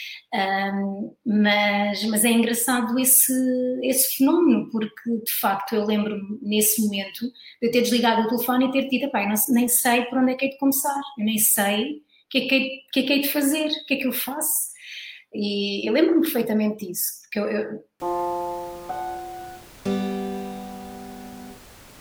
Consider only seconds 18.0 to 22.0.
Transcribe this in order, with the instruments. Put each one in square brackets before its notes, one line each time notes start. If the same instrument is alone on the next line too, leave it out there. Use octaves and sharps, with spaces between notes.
[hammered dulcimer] F3
F#5
[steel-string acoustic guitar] G3 B3 G4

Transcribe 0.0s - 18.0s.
Um, mas, mas é engraçado esse, esse fenómeno, porque de facto eu lembro-me nesse momento de eu ter desligado o telefone e ter dito, pai, nem sei por onde é que é de começar, eu nem sei o que é que, é, que, é que de fazer, o que é que eu faço. E eu lembro-me perfeitamente disso, porque eu, eu,